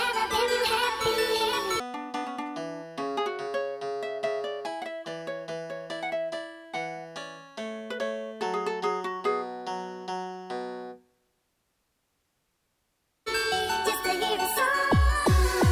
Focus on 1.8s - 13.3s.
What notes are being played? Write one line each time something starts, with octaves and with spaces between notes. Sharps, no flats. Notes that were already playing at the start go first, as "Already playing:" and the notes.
Already playing: B3
D4
B3 D4
C#4
D4
E3
C#3 C#4
G#4
F#4
C#3
C#5
C#3
E5
C#3 E5
D5
E4 G#5
F#5
E5
E3 D5
C#5
E3 B4
C#5
E4 D5
F#5
E5
E4 D5
E3 F#5
C#4 D5
A3 C#5
B4
A3 C#5
F#3 A4
G#4
A4
F#3 G#4
F#4
B2 G#4
F#3
F#3
B2